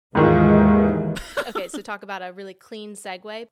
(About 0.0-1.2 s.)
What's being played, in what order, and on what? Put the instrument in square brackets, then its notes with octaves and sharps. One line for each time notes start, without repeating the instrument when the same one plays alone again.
[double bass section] D#2 E3 G#3 [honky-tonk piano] G#2 D#3 F4